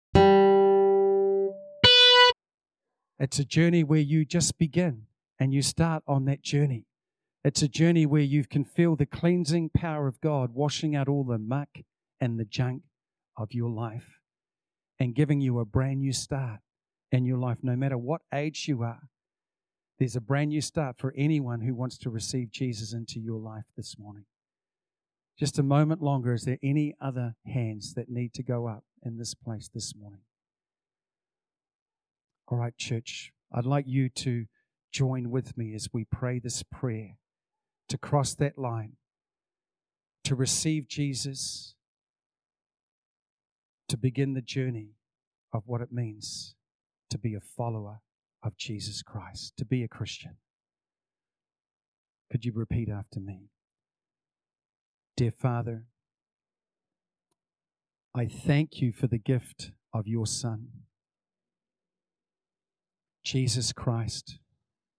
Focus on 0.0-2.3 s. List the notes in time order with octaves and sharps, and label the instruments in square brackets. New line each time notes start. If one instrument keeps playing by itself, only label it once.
[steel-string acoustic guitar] G3
[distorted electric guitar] B4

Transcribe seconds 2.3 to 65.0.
It's a journey where you just begin and you start on that journey. It's a journey where you can feel the cleansing power of God washing out all the muck and the junk of your life and giving you a brand new start in your life, no matter what age you are. There's a brand new start for anyone who wants to receive Jesus into your life this morning. Just a moment longer. Is there any other hands that need to go up in this place this morning? All right, church, I'd like you to join with me as we pray this prayer to cross that line, to receive Jesus, to begin the journey of what it means to be a follower of Jesus Christ, to be a Christian. Could you repeat after me? Dear Father, I thank you for the gift of your Son, Jesus Christ.